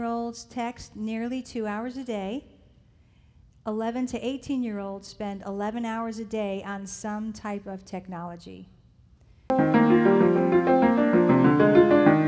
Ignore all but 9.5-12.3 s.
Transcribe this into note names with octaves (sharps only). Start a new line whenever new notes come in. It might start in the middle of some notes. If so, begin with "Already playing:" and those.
Already playing: C4
D#3
A#3
F4
G3
F3
C4
F4
C4
A#3
D4
F3
C3
D3
G#3
F4
D4
D#3